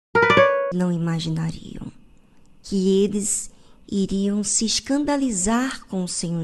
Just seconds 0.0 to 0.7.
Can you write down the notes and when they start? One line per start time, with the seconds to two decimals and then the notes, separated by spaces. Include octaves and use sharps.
0.15 A#4
0.22 B4
0.30 D5
0.37 C#5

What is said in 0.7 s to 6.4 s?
não imaginariam. Que eles iriam se escandalizar com o Senhor